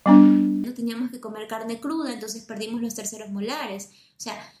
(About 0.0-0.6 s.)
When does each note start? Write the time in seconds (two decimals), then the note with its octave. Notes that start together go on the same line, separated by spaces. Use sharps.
0.06 G3 B3 D4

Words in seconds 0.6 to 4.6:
no teníamos que comer carne cruda, entonces perdimos los terceros molares. O sea,